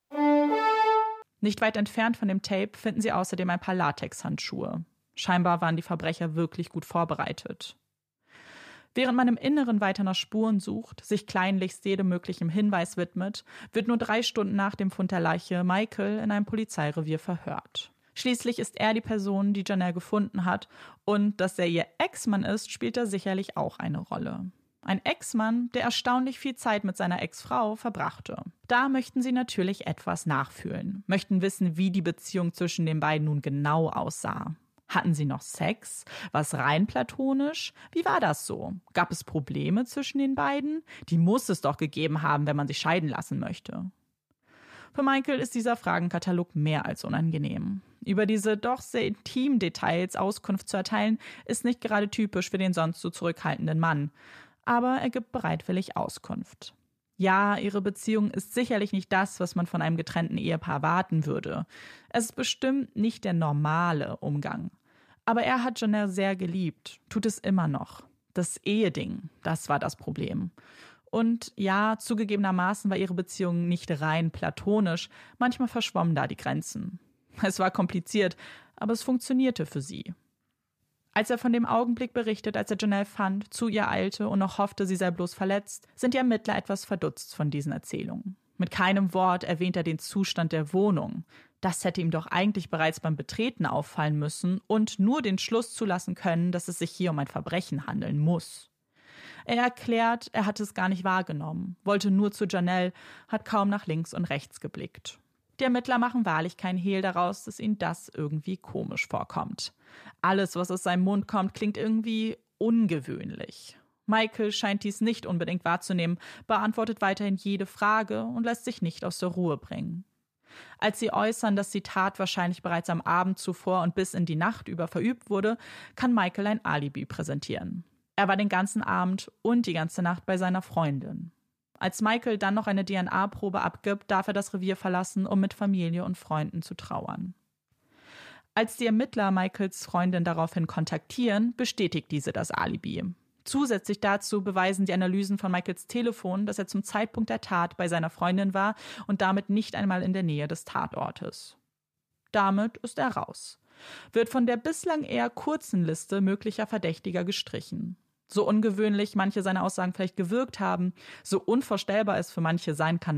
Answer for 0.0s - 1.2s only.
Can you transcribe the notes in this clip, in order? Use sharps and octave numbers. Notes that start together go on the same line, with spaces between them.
D4
A4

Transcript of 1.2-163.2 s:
Nicht weit entfernt von dem Tape finden sie außerdem ein paar Latexhandschuhe. Scheinbar waren die Verbrecher wirklich gut vorbereitet. Während man im Inneren weiter nach Spuren sucht, sich kleinlichst jedem möglichen Hinweis widmet, wird nur drei Stunden nach dem Fund der Leiche Michael in einem Polizeirevier verhört. Schließlich ist er die Person, die Janelle gefunden hat. Und dass er ihr Ex-Mann ist, spielt da sicherlich auch eine Rolle. Ein Ex-Mann, der erstaunlich viel Zeit mit seiner Ex-Frau verbrachte. Da möchten sie natürlich etwas nachfühlen, möchten wissen, wie die Beziehung zwischen den beiden nun genau aussah. Hatten sie noch Sex? Was rein platonisch? Wie war das so? Gab es Probleme zwischen den beiden? Die muss es doch gegeben haben, wenn man sich scheiden lassen möchte. Für Michael ist dieser Fragenkatalog mehr als unangenehm. Über diese doch sehr intimen Details Auskunft zu erteilen, ist nicht gerade typisch für den sonst so zurückhaltenden Mann. Aber er gibt bereitwillig Auskunft. Ja, ihre Beziehung ist sicherlich nicht das, was man von einem getrennten Ehepaar erwarten würde. Es ist bestimmt nicht der normale Umgang. Aber er hat Janelle sehr geliebt, tut es immer noch. Das Eheding, das war das Problem. Und ja, zugegebenermaßen war ihre Beziehung nicht rein platonisch, manchmal verschwommen da die Grenzen. Es war kompliziert, aber es funktionierte für sie. Als er von dem Augenblick berichtet, als er Janelle fand, zu ihr eilte und noch hoffte, sie sei bloß verletzt, sind die Ermittler etwas verdutzt von diesen Erzählungen. Mit keinem Wort erwähnt er den Zustand der Wohnung. Das hätte ihm doch eigentlich bereits beim Betreten auffallen müssen und nur den Schluss zulassen können, dass es sich hier um ein Verbrechen handeln muss. Er erklärt, er hatte es gar nicht wahrgenommen, wollte nur zu Janelle, hat kaum nach links und rechts geblickt. Die Ermittler machen wahrlich kein Hehl daraus, dass ihnen das irgendwie komisch vorkommt. Alles, was aus seinem Mund kommt, klingt irgendwie ungewöhnlich. Michael scheint dies nicht unbedingt wahrzunehmen, beantwortet weiterhin jede Frage und lässt sich nicht aus der Ruhe bringen. Als sie äußern, dass die Tat wahrscheinlich bereits am Abend zuvor und bis in die Nacht über verübt wurde, kann Michael ein Alibi präsentieren. Er war den ganzen Abend und die ganze Nacht bei seiner Freundin. Als Michael dann noch eine DNA-Probe abgibt, darf er das Revier verlassen, um mit Familie und Freunden zu trauern. Als die Ermittler Michaels Freundin daraufhin kontaktieren, bestätigt diese das Alibi. Zusätzlich dazu beweisen die Analysen von Michaels Telefon, dass er zum Zeitpunkt der Tat bei seiner Freundin war und damit nicht einmal in der Nähe des Tatortes. Damit ist er raus. Wird von der bislang eher kurzen Liste möglicher Verdächtiger gestrichen. So ungewöhnlich manche seiner Aussagen vielleicht gewirkt haben, so unvorstellbar es für manche sein kann,